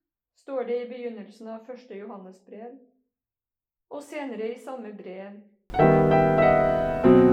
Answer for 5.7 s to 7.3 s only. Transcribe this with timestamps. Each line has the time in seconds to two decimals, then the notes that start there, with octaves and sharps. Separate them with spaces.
5.74 F#5
5.79 D#3 G3 B3 E5 G5
6.11 E5 G5
6.38 E5
6.42 D#5 F#5
7.04 B2 F#3 C4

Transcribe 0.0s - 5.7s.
står det i begynnelsen av 1. Johannes brev, og senere i samme brev